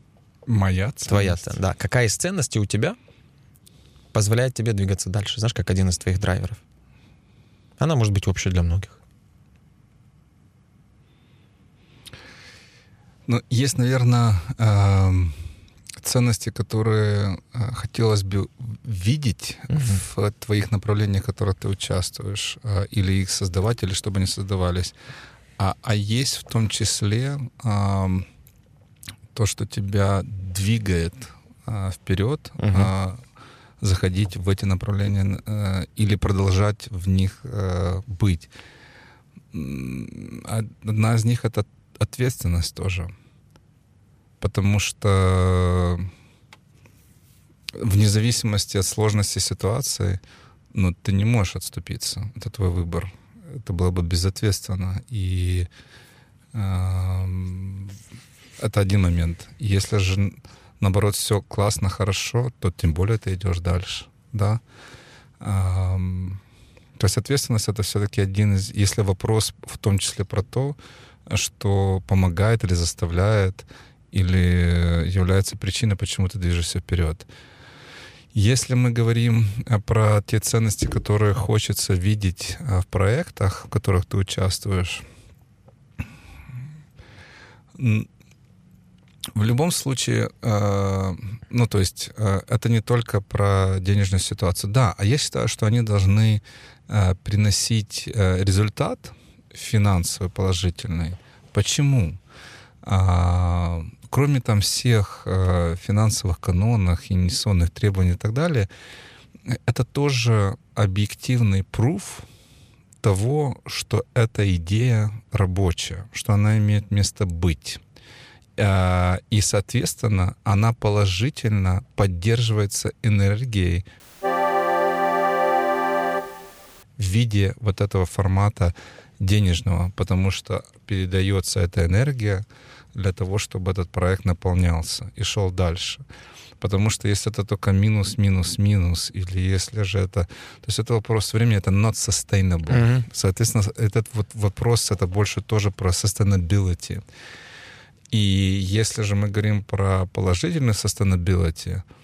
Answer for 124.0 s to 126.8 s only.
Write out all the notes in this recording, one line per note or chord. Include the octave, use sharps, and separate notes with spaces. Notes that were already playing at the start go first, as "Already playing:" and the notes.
F3 C4 G4 D5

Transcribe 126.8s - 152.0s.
в виде вот этого формата денежного, потому что передается эта энергия для того, чтобы этот проект наполнялся и шел дальше. Потому что если это только минус, минус, минус, или если же это... То есть это вопрос времени, это not sustainable. Mm-hmm. Соответственно, этот вот вопрос, это больше тоже про sustainability. И если же мы говорим про положительный sustainability,